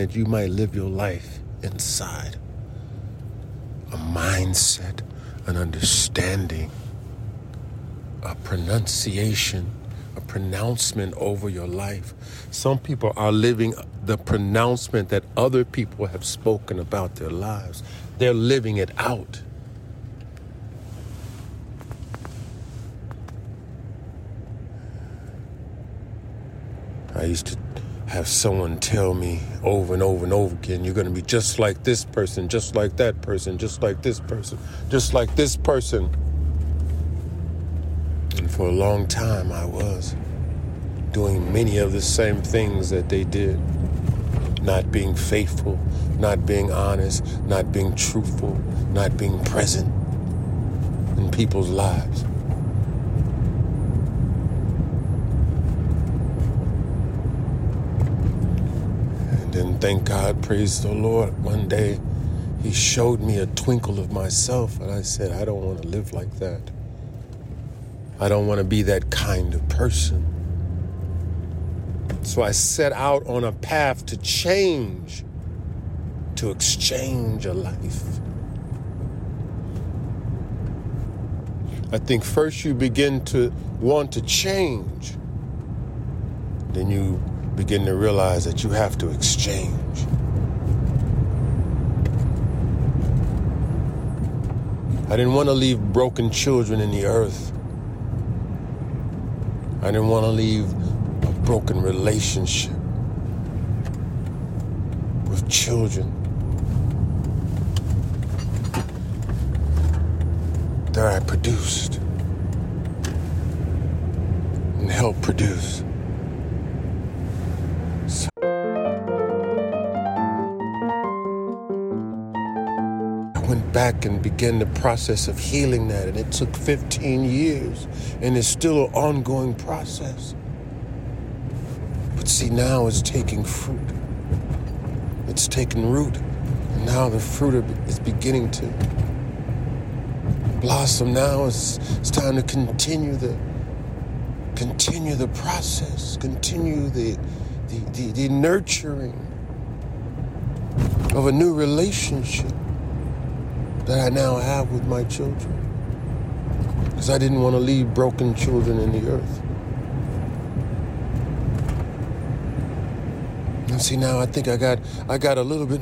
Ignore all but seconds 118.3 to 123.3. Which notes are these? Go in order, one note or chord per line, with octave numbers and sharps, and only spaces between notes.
A#4
F3 C5
A3
D#5
G2 D5
F3 A#4
A4
G2 A#4
A#4
A3
D5
G2 D#5
D5
G2 F5
G5
A2 A5
G3
A2 A#5
A#5
A#3
A#5
G3 C6
G3
A#3
G3
A2
A2
A2 A#5
A5
A3 G5
A5
A2 G5
A3